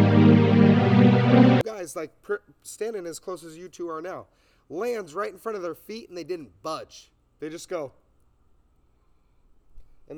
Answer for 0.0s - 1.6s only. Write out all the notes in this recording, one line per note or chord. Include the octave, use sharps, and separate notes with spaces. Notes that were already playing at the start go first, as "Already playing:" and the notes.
Already playing: G#2 D#3 G3 A#3
A#3
B2 G3 A#3 B3
C4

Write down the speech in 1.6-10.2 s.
guys, like pr- standing as close as you two are now. Lands right in front of their feet, and they didn't budge. They just go. And